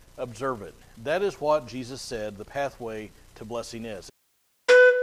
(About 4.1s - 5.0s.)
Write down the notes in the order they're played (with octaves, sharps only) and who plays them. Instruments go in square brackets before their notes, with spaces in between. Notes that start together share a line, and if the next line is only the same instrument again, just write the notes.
[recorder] B4